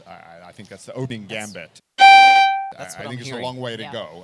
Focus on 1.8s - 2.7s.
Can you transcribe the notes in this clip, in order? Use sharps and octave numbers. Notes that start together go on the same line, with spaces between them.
G5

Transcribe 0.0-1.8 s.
I, I think that's the opening gambit.